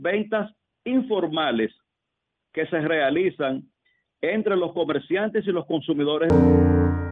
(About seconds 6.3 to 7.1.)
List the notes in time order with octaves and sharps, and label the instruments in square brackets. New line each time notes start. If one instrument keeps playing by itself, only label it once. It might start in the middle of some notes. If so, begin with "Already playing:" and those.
Already playing: [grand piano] F2 D3 A#4